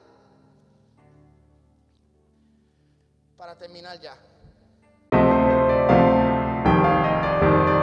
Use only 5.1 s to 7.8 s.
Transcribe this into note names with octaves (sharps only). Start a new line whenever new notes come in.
D2 C3 F3 A3 D#5
C5
C5
D5
D2 C3 F3 A3 F5
F1 F2 D#3 G3 G5
F5
D#5
D5
F1 F2 D#3 G3
D5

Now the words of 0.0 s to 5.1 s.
Para terminar ya.